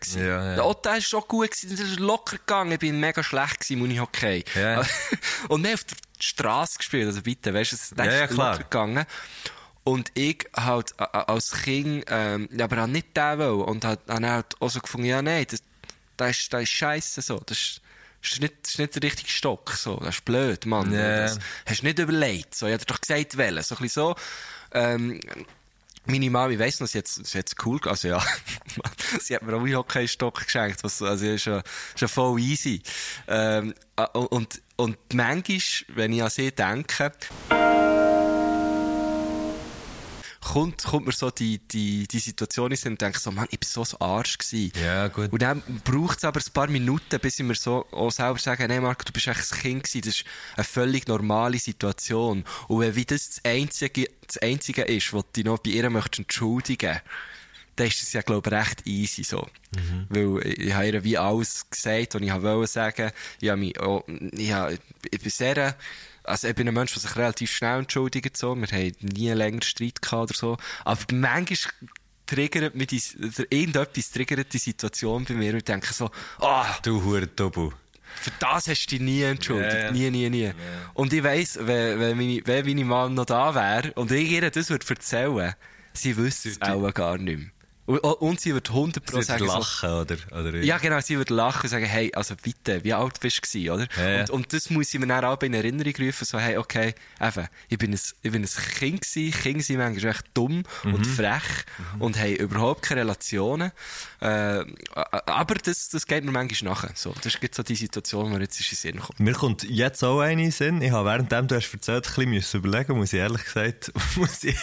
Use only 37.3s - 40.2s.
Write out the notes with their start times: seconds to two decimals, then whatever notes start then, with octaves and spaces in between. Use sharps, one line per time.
37.51 G#3 A#3 D#4 A#4 F5